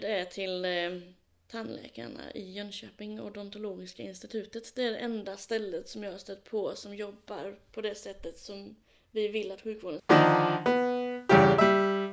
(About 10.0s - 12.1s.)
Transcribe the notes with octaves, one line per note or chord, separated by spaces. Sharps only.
D3 D#3 F3 D4 D#4
B3
E2 G2 C#3 G4
G3 E5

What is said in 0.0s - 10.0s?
är till eh, tandläkarna i Jönköping odontologiska institutet. Det är det enda stället som jag har stött på som jobbar på det sättet som vi vill att sjukvården